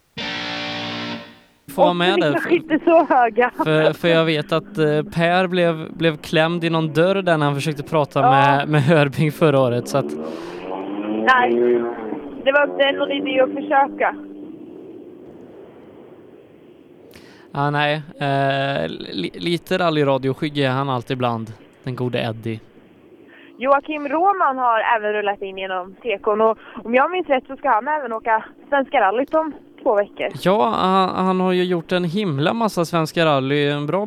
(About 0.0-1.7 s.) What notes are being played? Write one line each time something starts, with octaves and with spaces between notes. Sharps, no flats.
A#3 D4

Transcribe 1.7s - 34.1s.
får vara med där. kanske inte så höga. För, för jag vet att eh, Per blev, blev klämd i någon dörr där när han försökte prata Ja. med, med Hörbing förra året. Så att, Nej, det var inte någon idé att försöka. ja, nej, eh, li, lite rallyradioskygg är han alltid ibland, den gode Eddie. Joakim Roman har även rullat in genom tekon och om jag minns rätt så ska han även åka Svenska rallyt om två veckor. Ja, han, har ju gjort en himla massa Svenska rally, en bra